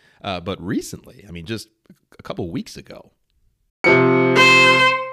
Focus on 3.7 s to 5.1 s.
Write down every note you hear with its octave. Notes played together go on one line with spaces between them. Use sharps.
C3 F3 C#7
C5